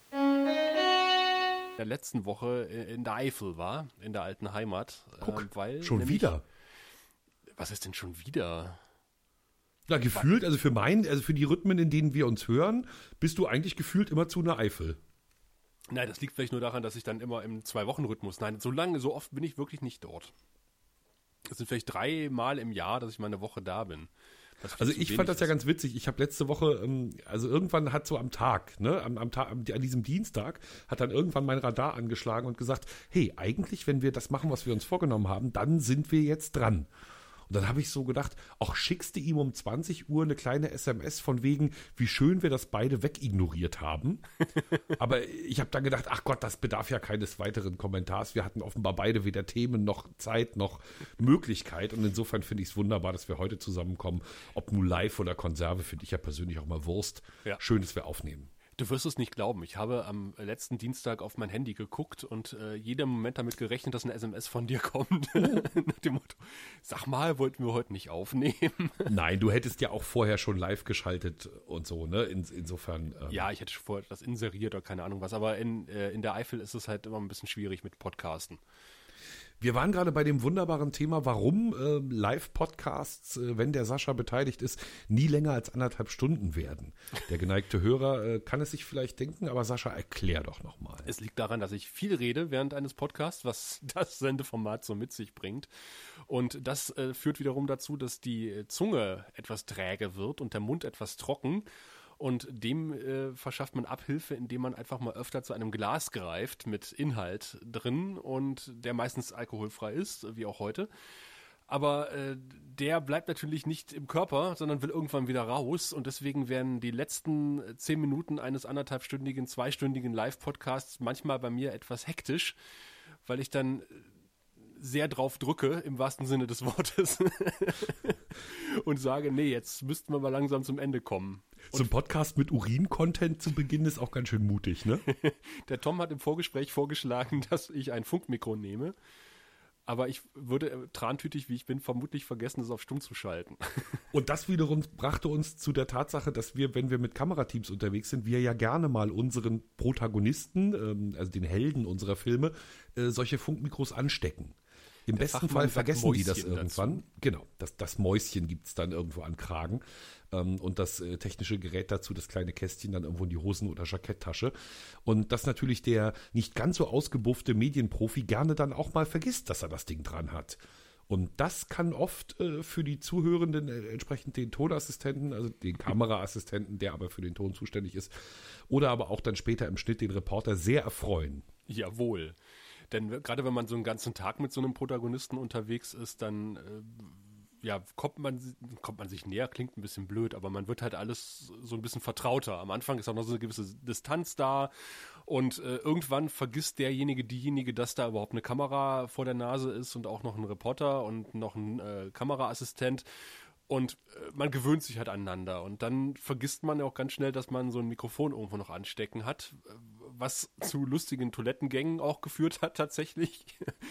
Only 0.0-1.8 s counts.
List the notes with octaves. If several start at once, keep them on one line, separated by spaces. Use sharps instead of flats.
C#4
D#4
F#4